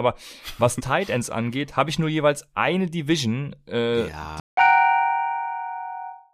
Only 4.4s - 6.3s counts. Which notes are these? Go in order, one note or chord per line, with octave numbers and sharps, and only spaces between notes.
F#5 G5 A#5 F#6 D7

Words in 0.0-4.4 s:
Aber was Tight Ends angeht, habe ich nur jeweils eine Division, äh, ja.